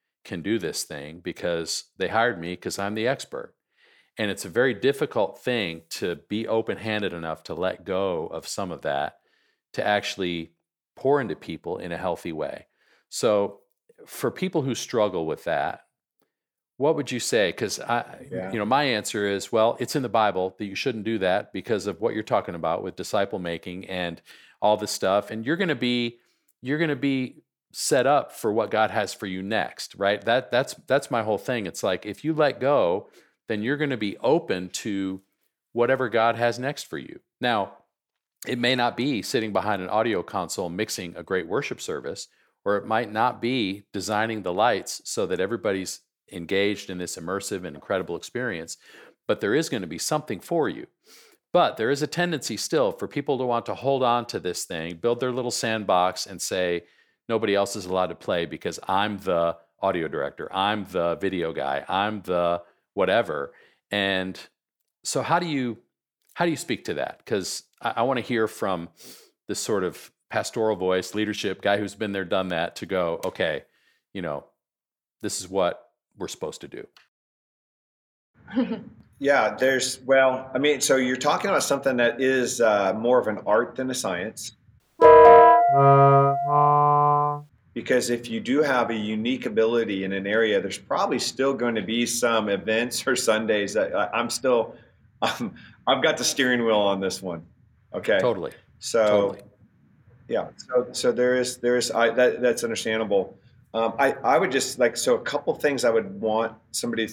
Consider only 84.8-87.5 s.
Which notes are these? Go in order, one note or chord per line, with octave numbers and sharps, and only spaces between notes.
E4 A#4 B4 D#5
F5
C#3
D3